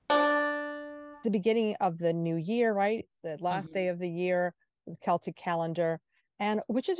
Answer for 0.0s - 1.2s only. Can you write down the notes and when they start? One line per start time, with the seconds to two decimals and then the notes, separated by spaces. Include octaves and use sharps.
0.10 D4